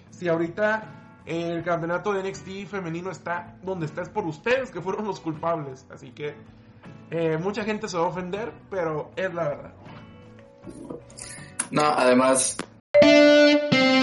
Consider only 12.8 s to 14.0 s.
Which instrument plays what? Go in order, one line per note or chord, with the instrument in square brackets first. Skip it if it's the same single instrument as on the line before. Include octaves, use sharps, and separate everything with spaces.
[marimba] D5
[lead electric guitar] D4 [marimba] E5
[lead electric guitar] C4